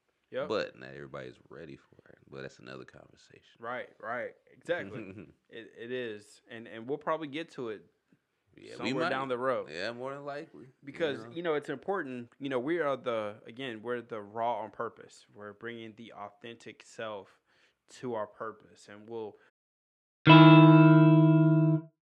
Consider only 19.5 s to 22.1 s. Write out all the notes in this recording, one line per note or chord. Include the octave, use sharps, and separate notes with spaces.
D#3 E4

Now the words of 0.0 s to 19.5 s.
Yep. But not everybody's ready for it. But that's another conversation. right. Right. Exactly. it, it is, and and we'll probably get to it yeah, we somewhere might. down the road Yeah, more than likely. because you know? you know it's important. You know, we are the again we're the raw on purpose. We're bringing the authentic self to our purpose, and we'll